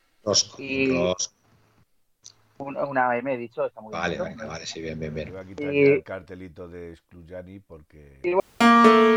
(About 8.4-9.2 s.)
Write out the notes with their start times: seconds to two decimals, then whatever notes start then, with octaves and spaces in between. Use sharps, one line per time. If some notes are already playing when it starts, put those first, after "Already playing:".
8.60 A#3
8.84 A3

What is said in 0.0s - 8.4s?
Rosco, y, una M, he dicho, está muy bien. Vale, venga, vale, sí, bien, bien, bien. Voy a quitar el cartelito de Excluyani porque.